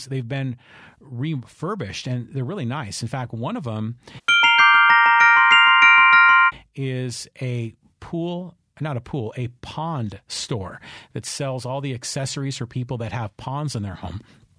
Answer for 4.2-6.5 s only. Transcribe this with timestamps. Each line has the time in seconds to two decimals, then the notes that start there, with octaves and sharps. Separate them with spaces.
4.28 F6 D7 G7
4.43 A#5 C7 F7
4.58 D6 G6 C7
4.74 F6
4.89 A#5 A#6
5.06 A#5
5.20 F6 A#6 D7
5.37 C6
5.51 F6 C7 F7
5.67 C6
5.82 F6 A#6 D7
5.98 C6
6.13 F6 A#6
6.29 C6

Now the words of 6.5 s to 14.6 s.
is a pool not a pool, a pond store that sells all the accessories for people that have ponds in their home.